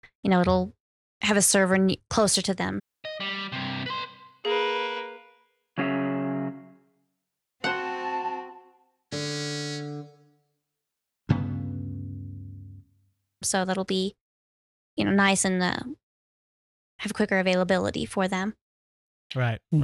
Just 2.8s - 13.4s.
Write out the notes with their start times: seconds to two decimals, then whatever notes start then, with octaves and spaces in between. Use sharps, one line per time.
3.05 D#5
3.20 G3
3.52 G2 C3
3.86 B4 C6
4.45 A#3 G#4 B4
5.78 C#3 F#3 C#4 G#4 D#5 E5
7.64 C4 F#4 C5 F#5 A5
9.12 D3 C#4
11.29 D2 G2 C#3 B3